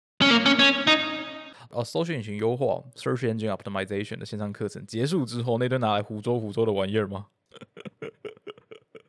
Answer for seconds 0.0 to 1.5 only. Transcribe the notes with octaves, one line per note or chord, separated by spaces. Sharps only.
C#4
A#3
C#4
C#4
D#4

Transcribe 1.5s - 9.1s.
呃搜索引擎优化 （Search Engine Optimization） 的线上课程结束之后，那顿拿来胡诌胡诌的玩意儿吗？